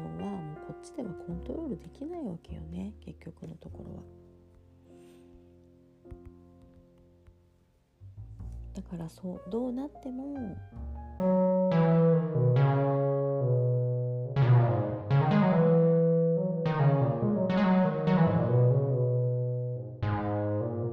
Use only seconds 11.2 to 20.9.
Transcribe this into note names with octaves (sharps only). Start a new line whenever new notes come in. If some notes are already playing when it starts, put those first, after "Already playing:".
Already playing: F#3
E3
D#3
B2
C#3
B2
C#3
C#3
A#2
B2
A#2
G#2
C#3
D#3
G#3
F#3
E3
F#3
E3
D#3
C#3
A#2
G#3
F#3
F#3
G#3
F#3
D#3
F#3
E3
G#2
A#2
B2
C#3
B2
G#2
G#2
A#2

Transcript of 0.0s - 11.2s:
はもうこっちではコントロールできないわけよね。結局のところは。だからそうどうなっても